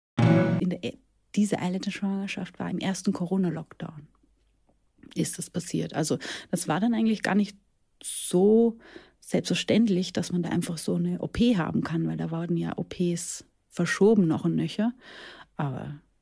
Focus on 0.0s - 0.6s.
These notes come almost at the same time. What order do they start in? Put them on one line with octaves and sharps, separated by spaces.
A#2 E3 F#3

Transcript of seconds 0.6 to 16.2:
in der, diese Eileiter-Schwangerschaft war im ersten Corona-Lockdown. Ist das passiert? Also, das war dann eigentlich gar nicht so selbstverständlich, dass man da einfach so eine OP haben kann, weil da wurden ja OPs verschoben noch und nöcher. Aber